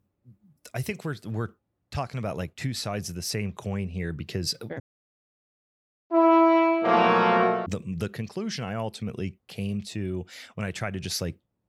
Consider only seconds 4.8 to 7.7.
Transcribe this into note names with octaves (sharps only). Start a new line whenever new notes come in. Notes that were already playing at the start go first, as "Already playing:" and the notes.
E4
B2 F3 F#3 A3 A#3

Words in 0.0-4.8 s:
I think we're we're talking about like two sides of the same coin here because Sure.